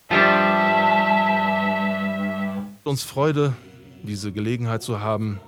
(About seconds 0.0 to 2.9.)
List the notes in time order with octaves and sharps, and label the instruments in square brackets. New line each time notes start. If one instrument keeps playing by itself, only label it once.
[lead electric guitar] G2 [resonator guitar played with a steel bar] F3 G3 D4 [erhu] E5 [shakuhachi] A5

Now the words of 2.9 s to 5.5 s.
uns Freude, diese Gelegenheit zu haben,